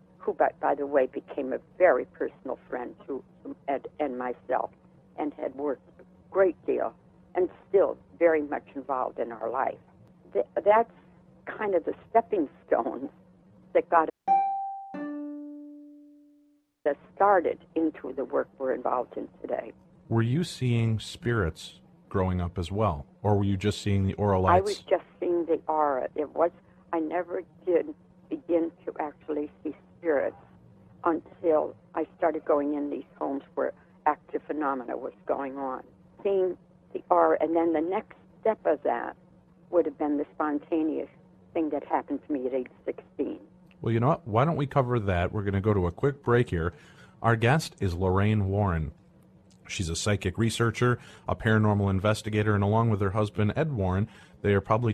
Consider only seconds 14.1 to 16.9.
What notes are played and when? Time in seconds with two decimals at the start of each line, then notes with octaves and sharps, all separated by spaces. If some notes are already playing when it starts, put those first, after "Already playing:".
14.28 G5
14.94 D4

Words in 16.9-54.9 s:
us started into the work we're involved in today. Were you seeing spirits growing up as well, or were you just seeing the aura I was just seeing the aura. It was I never did begin to actually see spirits until I started going in these homes where active phenomena was going on. Seeing the aura, and then the next step of that would have been the spontaneous thing that happened to me at age 16. Well, you know what? Why don't we cover that? We're going to go to a quick break here. Our guest is Lorraine Warren. She's a psychic researcher, a paranormal investigator, and along with her husband, Ed Warren, they are probably